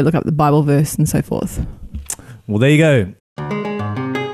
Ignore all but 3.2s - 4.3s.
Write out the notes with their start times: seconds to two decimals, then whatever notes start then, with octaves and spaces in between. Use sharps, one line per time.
3.38 D2
3.51 G#3
3.65 G#3
3.79 G#2
3.96 C3
4.15 G#4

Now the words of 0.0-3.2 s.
look up the Bible verse and so forth. Well, there you go.